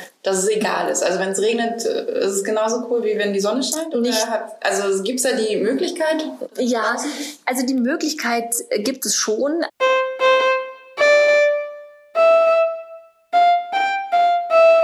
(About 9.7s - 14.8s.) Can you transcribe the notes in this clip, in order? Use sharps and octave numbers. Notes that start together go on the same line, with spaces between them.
C5
C5
D5
E5
F5
G5
F5
E5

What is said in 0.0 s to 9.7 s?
dass es egal ist? Also wenn es regnet, äh, ist es genauso cool, wie wenn die Sonne scheint? Oder Nicht. Hat, also gibt es da die Möglichkeit? Ja, also die Möglichkeit gibt es schon.